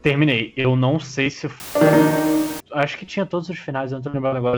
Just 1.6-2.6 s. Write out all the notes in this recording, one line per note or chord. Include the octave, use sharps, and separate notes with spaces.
D4
D#3
D4
D#4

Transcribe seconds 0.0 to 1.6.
Terminei. Eu não sei se.